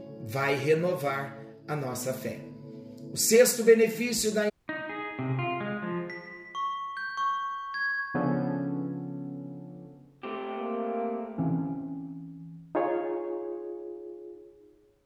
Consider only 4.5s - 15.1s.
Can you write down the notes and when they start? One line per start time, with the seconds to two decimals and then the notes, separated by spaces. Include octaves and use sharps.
4.69 D#4
4.89 G#4
5.19 C3
5.39 F4
5.60 G#3
5.82 F3
6.10 B6
6.55 C#6
6.97 G6
7.17 C#6
7.74 G#6
8.14 C#3 F3 B3 C#4 D4 A4
10.23 A3 C4 G4
10.56 A#3
11.38 E3 C4 C#4
12.75 D#4 F4 G#4 C#5